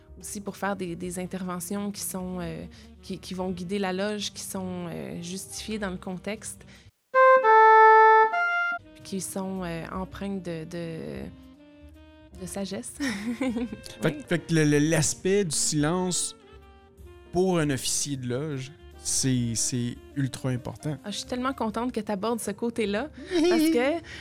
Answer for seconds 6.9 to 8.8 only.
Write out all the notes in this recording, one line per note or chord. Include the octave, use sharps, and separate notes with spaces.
C5
A4
F5